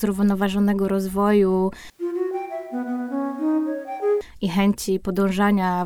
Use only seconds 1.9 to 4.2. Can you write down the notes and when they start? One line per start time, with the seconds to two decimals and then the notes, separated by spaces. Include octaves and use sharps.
2.00 F4
2.15 F#4
2.33 G5
2.50 E5
2.71 B3
2.87 B3
3.10 C#4
3.39 D#4
3.66 C#5
3.86 G5
4.01 G#4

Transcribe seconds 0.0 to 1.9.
zrównoważonego rozwoju